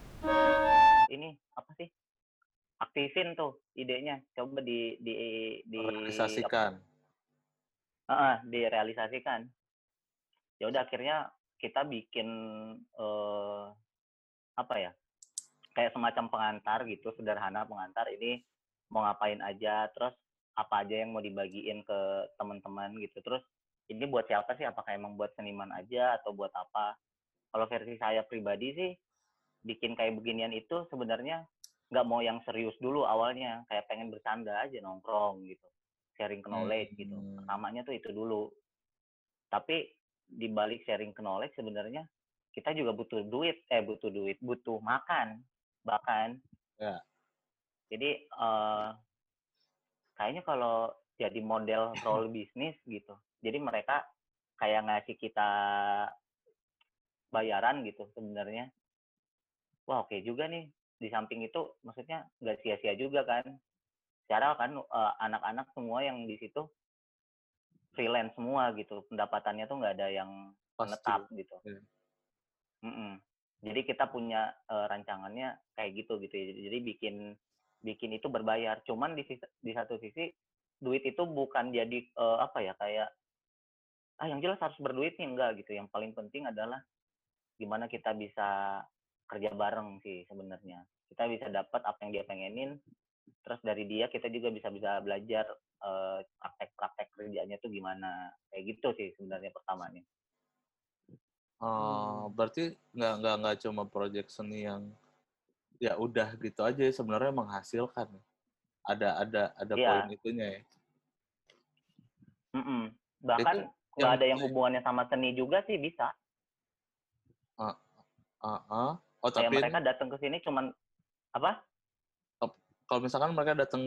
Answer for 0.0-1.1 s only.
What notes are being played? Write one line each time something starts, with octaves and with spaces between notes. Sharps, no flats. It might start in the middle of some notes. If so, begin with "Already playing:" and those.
D#4 C#5
A5